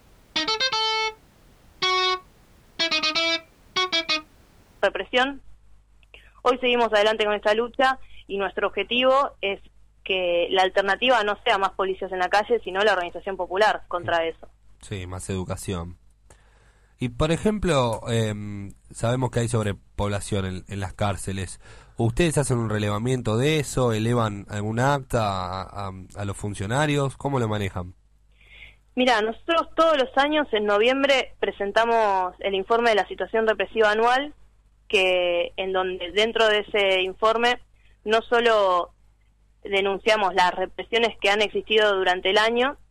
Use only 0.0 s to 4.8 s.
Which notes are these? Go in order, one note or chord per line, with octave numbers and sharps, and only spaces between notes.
D#4
A4
C5
A4
F#4
E4
D#4
D#4
E4
F#4
E4
D#4